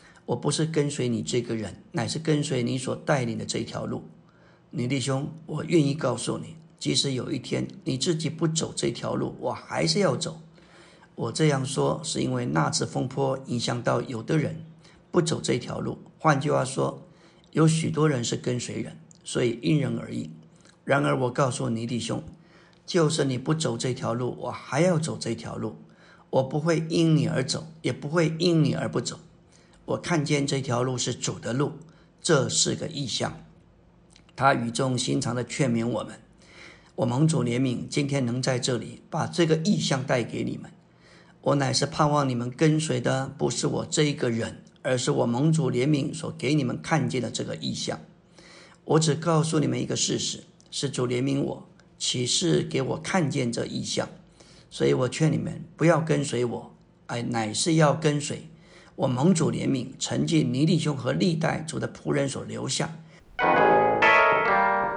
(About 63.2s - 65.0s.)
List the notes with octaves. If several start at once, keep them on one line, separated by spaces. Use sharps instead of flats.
F2 D#3 B4 F#5
A1 G#4
A4 A#4 C#5 D#5 E5
G3 A#3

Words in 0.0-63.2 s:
我不是跟随你这个人，乃是跟随你所带领的这条路。”你弟兄，我愿意告诉你，即使有一天你自己不走这条路，我还是要走。我这样说是因为那次风波影响到有的人不走这条路。换句话说，有许多人是跟随人，所以因人而异。然而，我告诉你弟兄，就是你不走这条路，我还要走这条路。我不会因你而走，也不会因你而不走。我看见这条路是主的路，这是个意象。他语重心长的劝勉我们：“我蒙主怜悯，今天能在这里把这个意象带给你们。我乃是盼望你们跟随的，不是我这一个人，而是我蒙主怜悯所给你们看见的这个意象。我只告诉你们一个事实：是主怜悯我，启示给我看见这意象。所以我劝你们不要跟随我，哎，乃是要跟随我蒙主怜悯，承继尼利兄和历代主的仆人所留下。”